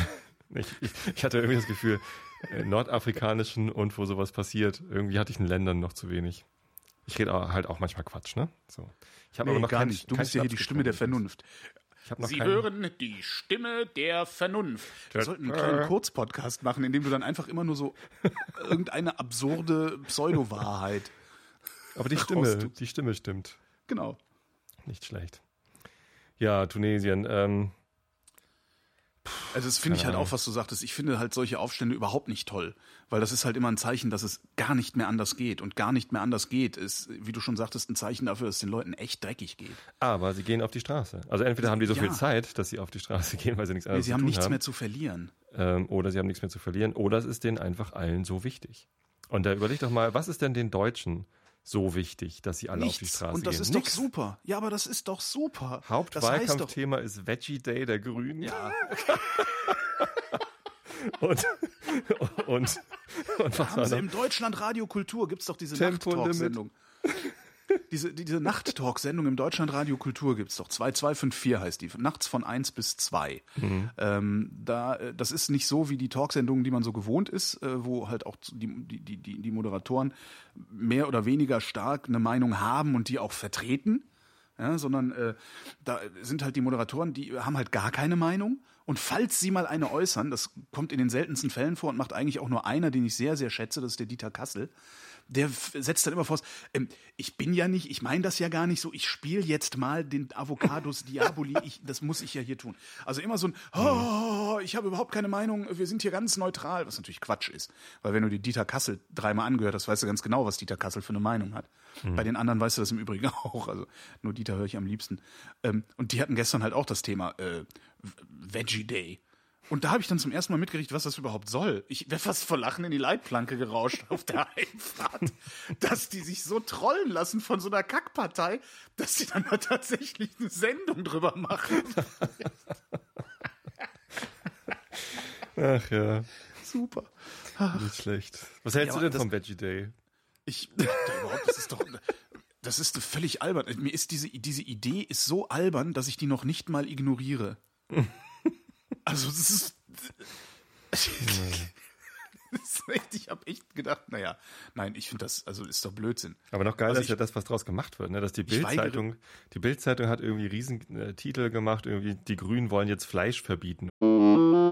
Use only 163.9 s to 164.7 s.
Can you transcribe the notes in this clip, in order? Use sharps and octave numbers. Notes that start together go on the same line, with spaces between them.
A2
G#2
E3
F3